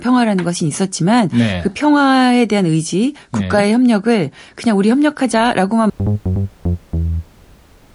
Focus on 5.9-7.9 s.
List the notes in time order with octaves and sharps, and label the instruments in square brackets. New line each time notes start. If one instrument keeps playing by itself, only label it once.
[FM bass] G2
G#2
F#2
G2
F2
E2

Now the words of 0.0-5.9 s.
평화라는 것이 있었지만 네. 그 평화에 대한 의지, 국가의 네. 협력을 그냥 우리 협력하자라고만